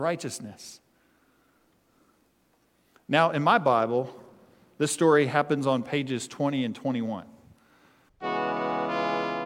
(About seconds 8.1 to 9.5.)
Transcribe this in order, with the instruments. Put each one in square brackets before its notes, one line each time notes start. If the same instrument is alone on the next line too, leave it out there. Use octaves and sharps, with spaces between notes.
[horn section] C#3 E3 G#3 B3 F#4
F#4
F4